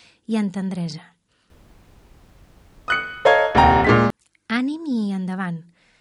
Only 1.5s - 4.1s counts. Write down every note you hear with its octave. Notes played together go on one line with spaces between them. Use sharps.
D#6 F#6 C#7
A4 C#5 D#5 F5 A#5 G#6
D#1 C2 F#5 G5 A#5
A#2 G#3 B6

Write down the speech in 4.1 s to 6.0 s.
Ànim i endavant.